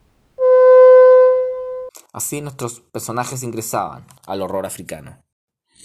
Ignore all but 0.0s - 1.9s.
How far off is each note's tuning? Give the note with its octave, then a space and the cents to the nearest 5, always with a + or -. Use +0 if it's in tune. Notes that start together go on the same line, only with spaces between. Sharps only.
C5 -45